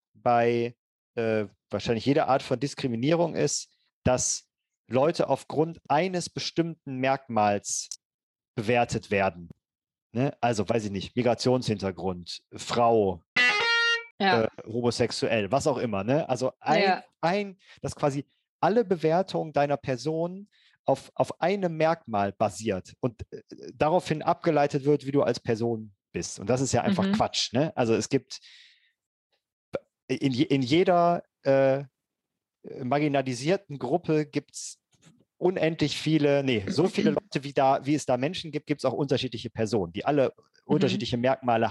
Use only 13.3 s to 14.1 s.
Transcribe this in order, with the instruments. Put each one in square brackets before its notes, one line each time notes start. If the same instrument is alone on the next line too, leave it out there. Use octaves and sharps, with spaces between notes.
[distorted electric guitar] B3
G#4
A#4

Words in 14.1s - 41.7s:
Ja. äh, homosexuell, was auch immer. Ne? Also ein, Ja. ein, dass quasi alle Bewertungen deiner Person auf, auf einem Merkmal basiert und äh, daraufhin abgeleitet wird, wie du als Person bist. Und das ist ja einfach Mhm. Quatsch. Ne? Also es gibt in, in jeder äh, marginalisierten Gruppe gibt es unendlich viele, nee, so viele Leute, wie da, wie es da Menschen gibt, gibt es auch unterschiedliche Personen, die alle mhm. unterschiedliche Merkmale